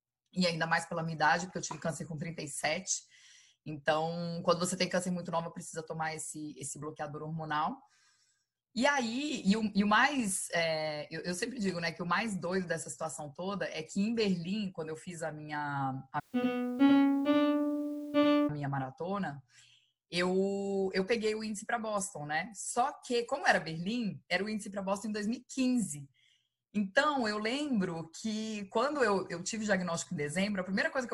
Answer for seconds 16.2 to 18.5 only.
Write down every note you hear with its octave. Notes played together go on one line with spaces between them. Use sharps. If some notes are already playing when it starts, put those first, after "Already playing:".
B3
C#4
D4
D4